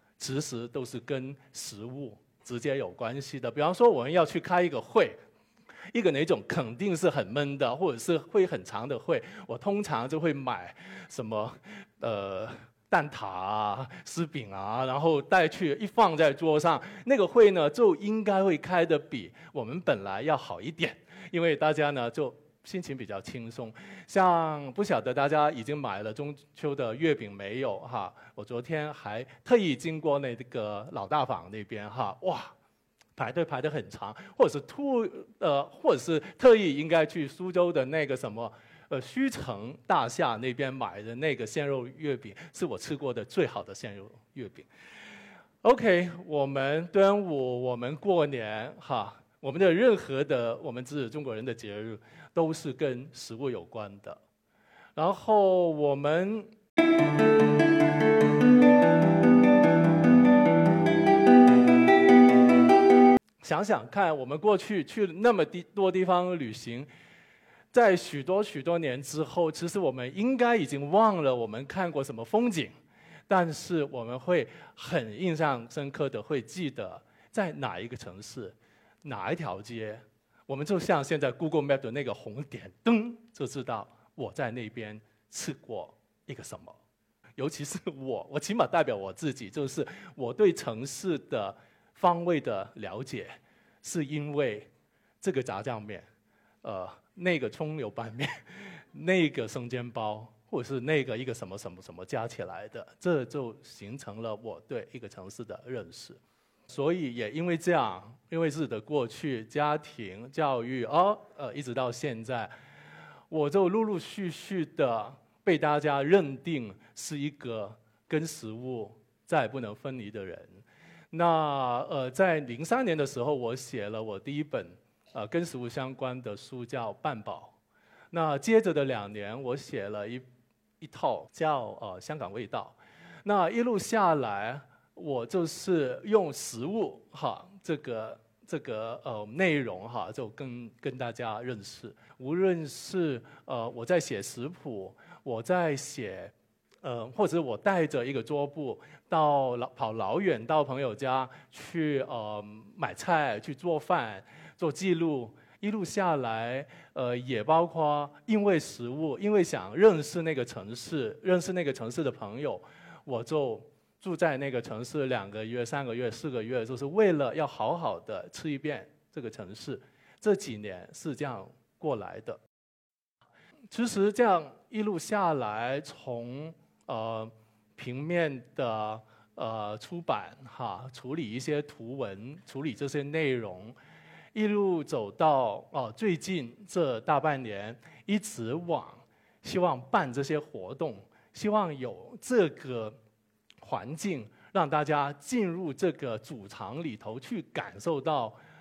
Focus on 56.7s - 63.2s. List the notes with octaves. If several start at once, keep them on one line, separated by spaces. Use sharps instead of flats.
E4
D3
A3
D3
E4
D3
A3
D3
B3
D4
E3
G2
B3
D4
E3
G2
B3
D4
E3
G2
E4
G4
B3
B2
E4
G4
B3
B2
E4
G4
B3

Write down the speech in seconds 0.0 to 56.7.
其实都是跟食物直接有关系的。比方说，我们要去开一个会。一个哪种肯定是很闷的，或者是会很长的会，我通常就会买什么呃蛋挞啊、丝饼啊，然后带去一放在桌上，那个会呢就应该会开的比我们本来要好一点，因为大家呢就心情比较轻松。像不晓得大家已经买了中秋的月饼没有哈？我昨天还特意经过那个老大坊那边哈，哇！排队排得很长，或者是突呃，或者是特意应该去苏州的那个什么呃虚城大厦那边买的那个鲜肉月饼，是我吃过的最好的鲜肉月饼。OK，我们端午，我们过年哈，我们的任何的我们指中国人的节日 都是跟食物有关的。然后我们